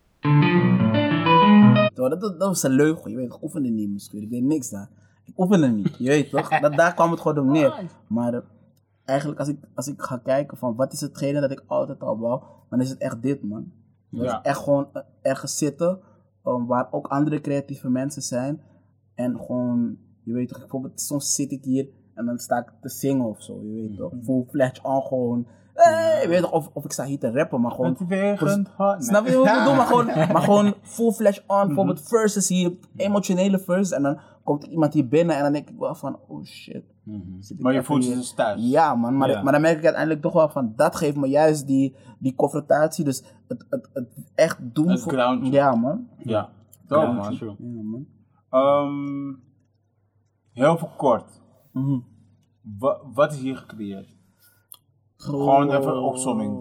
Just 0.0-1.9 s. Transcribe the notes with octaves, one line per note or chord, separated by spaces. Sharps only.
D3
F3
B1
A2
D4
E3
B4
G#3
B2
D#5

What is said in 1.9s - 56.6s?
Dat, dat, dat was een leugen, je weet, ik oefende niet in mijn schuur, ik deed niks daar. Ik oefende niet, je weet toch? Dat, daar kwam het gewoon op neer. Maar eigenlijk als ik, als ik ga kijken van wat is hetgene dat ik altijd al wou, dan is het echt dit man. Dat Ja. is echt gewoon eh, ergens zitten, um, waar ook andere creatieve mensen zijn. En gewoon, je weet toch, bijvoorbeeld soms zit ik hier en dan sta ik te zingen of zo, je weet toch. Full flash on gewoon, hey, je weet toch, of, of ik sta hier te rappen, maar gewoon... Hart. Snap je wat ik bedoel? Maar gewoon, maar gewoon full flash on. Bijvoorbeeld verses hier, emotionele verses. En dan komt iemand hier binnen en dan denk ik wel van, oh shit. Ik Maar je voelt je dus thuis. Ja man, maar, Ja. maar dan merk ik uiteindelijk toch wel van, dat geeft me juist die, die confrontatie. Dus het, het, het echt doen Het voor... groundje. Ja man. Ja. Dope, Ja, man. Ja man. Ehm, heel veel kort. Mhm. Wa- wat is hier gecreëerd? Gewoon even een opzomming.